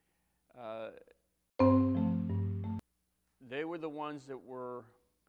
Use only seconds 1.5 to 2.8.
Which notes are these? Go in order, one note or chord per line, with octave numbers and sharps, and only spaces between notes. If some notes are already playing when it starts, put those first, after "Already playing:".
G2 C4 C5
F3 A3
G2
A3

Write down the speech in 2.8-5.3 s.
they were the ones that were